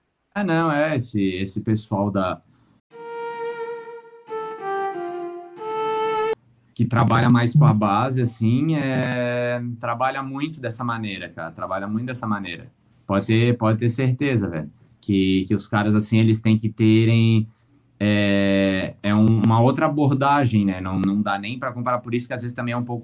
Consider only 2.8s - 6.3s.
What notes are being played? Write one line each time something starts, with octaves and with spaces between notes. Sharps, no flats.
A#4
A4
G4
F4
A4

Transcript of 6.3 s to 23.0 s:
que trabalha mais com a base, assim, é, trabalha muito dessa maneira, cara, trabalha muito dessa maneira. Pode ter, pode ter certeza, velho, que, que os caras, assim, eles têm que terem é, é uma outra abordagem, né? Não, não dá nem para comparar, por isso que às vezes também é um pouco